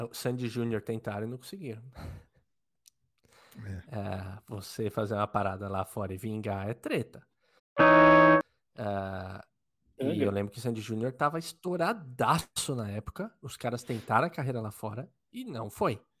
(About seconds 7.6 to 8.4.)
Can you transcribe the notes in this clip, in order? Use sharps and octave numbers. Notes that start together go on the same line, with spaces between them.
E3 D#4 C#5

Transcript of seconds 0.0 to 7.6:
O Sandy Júnior tentaram e não conseguiram. É. é. você fazer uma parada lá fora e vingar é treta.